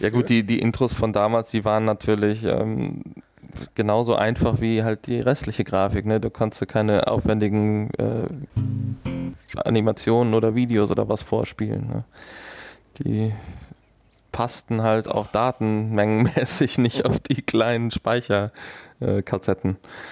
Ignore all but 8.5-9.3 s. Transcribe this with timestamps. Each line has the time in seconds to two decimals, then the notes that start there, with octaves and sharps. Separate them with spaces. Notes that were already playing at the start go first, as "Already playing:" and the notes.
8.56 G#2 C3
9.05 F1 F3 C4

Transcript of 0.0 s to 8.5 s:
Ja gut, die, die Intros von damals, die waren natürlich ähm, genauso einfach wie halt die restliche Grafik. Ne? Du kannst ja keine aufwendigen äh,